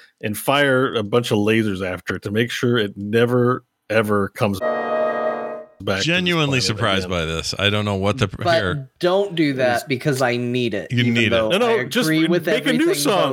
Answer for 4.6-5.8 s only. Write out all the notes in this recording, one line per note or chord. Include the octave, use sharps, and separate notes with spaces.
C2 B2 D3 A#3 D#5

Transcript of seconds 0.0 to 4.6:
and fire a bunch of lasers after it to make sure it never ever comes